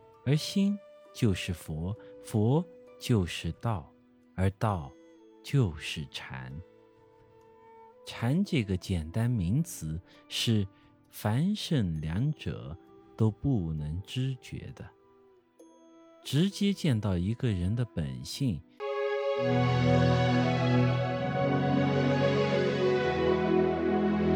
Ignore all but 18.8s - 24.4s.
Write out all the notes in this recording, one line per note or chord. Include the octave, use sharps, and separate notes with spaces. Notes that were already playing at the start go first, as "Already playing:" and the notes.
Already playing: G#4 C#5
E2 B2 B3 C#5 F#5
E5 G#5
C#5 F#5
F#2 C#3 G#3 B3 C#5 F#5
C#5 F#5
G#4 C#5
F#4 B4
E2 E3 G#3
F#4
F#4